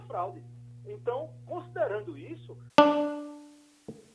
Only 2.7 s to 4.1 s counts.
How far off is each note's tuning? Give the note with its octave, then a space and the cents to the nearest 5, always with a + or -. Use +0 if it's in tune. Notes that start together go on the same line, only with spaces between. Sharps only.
D4 +0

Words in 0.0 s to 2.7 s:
fraude. Então, considerando isso,